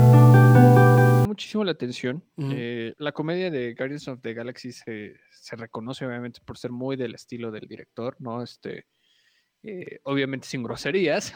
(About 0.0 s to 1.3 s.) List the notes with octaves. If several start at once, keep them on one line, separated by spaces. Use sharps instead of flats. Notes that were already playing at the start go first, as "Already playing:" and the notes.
Already playing: B2 A3
D4
G4
B3
G4
G4